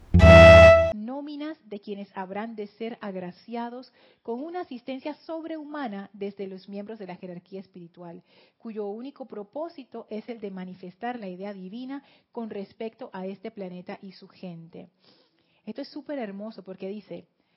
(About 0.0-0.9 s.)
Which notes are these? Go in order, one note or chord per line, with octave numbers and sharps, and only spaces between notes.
F2
E2 G2 E5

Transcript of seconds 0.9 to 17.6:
nóminas de quienes habrán de ser agraciados con una asistencia sobrehumana desde los miembros de la jerarquía espiritual, cuyo único propósito es el de manifestar la idea divina con respecto a este planeta y su gente. Esto es súper hermoso porque dice,